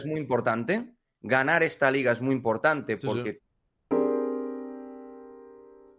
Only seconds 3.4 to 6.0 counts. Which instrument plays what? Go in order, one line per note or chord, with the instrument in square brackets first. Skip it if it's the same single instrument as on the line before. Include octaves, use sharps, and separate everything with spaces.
[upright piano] C4 D4 G4 G#4 A#4